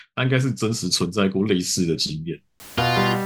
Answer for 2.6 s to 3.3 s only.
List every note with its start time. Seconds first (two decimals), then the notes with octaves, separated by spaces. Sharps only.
2.78 B2 F4
2.97 G3